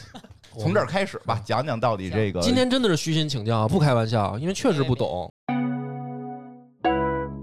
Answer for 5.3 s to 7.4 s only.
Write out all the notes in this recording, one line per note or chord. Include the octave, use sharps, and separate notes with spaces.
C#3 B3 F#5 G5
C#2 E4 B4 C#5 F#5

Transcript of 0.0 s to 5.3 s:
从这儿开始吧，讲讲到底这个今天真的是虚心请教，不开玩笑，因为确实不懂。